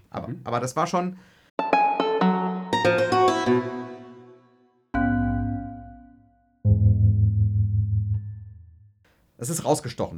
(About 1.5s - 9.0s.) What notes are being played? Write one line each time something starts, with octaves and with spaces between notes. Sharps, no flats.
A5
G#5
A4
F#3
A#5
F3
C5
F#4
E4
B2
A#1 G#2 B3 C#4 F5 F#6
E2 G#2